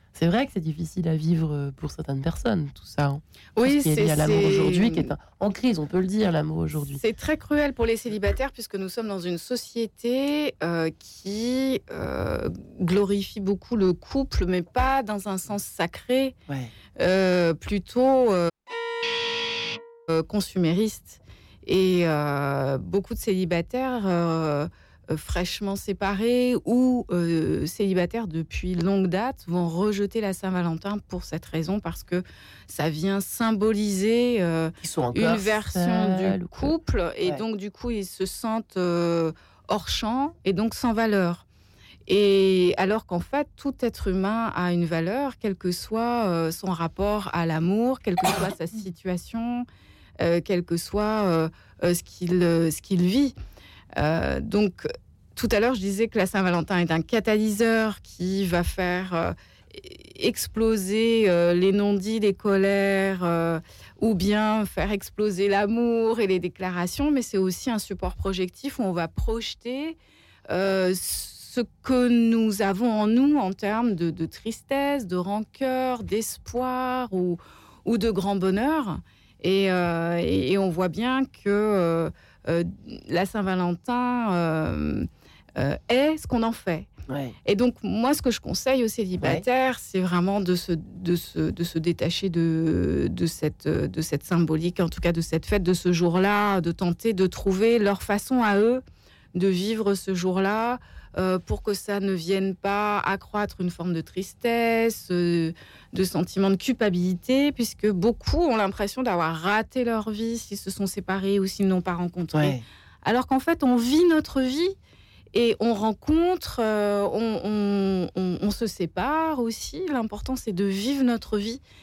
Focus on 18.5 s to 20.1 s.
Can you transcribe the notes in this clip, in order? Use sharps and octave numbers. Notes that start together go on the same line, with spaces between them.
A#4 B5
A3 C#4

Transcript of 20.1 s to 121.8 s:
consumériste. Et beaucoup de célibataires fraîchement séparés ou euh, célibataires depuis longue date vont rejeter la Saint-Valentin pour cette raison, parce que ça vient symboliser euh, une version du couple, et donc du coup ils se sentent hors champ et donc sans valeur. Et alors qu'en fait, tout être humain a une valeur, quel que soit son rapport à l'amour, quelle que soit sa situation, quel que soit ce qu'il ce qu'il vit. Euh, donc, tout à l'heure, je disais que la Saint-Valentin est un catalyseur qui va faire euh, exploser euh, les non-dits, les colères, ou bien faire exploser l'amour et les déclarations, mais c'est aussi un support projectif où on va projeter ce que nous avons en nous en termes de, tristesse, de rancœur, d'espoir ou, ou, de grand bonheur. Et, et, on voit bien que euh, la Saint-Valentin euh, euh, est ce qu'on en fait. Et donc, moi, ce que je conseille aux célibataires, c'est vraiment de se, de se, de se détacher de, de, cette, de cette symbolique, en tout cas de cette fête, de ce jour-là, de tenter de trouver leur façon à eux de vivre ce jour-là euh, pour que ça ne vienne pas accroître une forme de tristesse, euh, de sentiment de culpabilité, puisque beaucoup ont l'impression d'avoir raté leur vie s'ils se sont séparés ou s'ils n'ont pas rencontré. Alors qu'en fait, on vit notre vie et on rencontre, euh, on, on, se sépare aussi. L'important, c'est de vivre notre vie